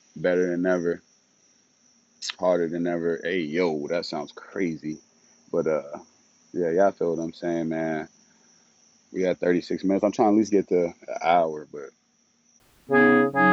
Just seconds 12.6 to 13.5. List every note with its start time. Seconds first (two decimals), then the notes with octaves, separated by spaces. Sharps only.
12.89 C#3 B3 D#4 G#4
13.32 C#3 F#3 D#4 G#4